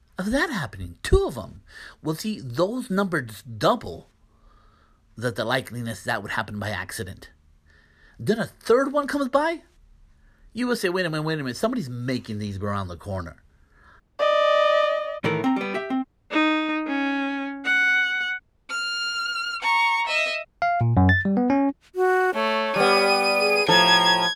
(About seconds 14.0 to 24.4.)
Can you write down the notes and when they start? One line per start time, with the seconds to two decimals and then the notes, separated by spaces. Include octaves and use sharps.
14.19 D5 D#5
15.24 A2 D#3 E3 A3 A#4
15.44 C4 A#5
15.56 G3 B3
15.74 G4 E5
15.90 C4
16.31 D#4
16.87 C#4
17.64 F#5
18.70 F6
19.62 A#5 C#6
20.07 D#5 E5
20.62 F5
20.81 A#2
20.97 F#2
21.09 A6
21.25 G3
21.37 B3
21.50 C#4
21.95 F#4
22.34 A3 C#5
22.76 G3 B3 D#7
23.39 G#4
23.68 A2 F3 A4 A#5 G#6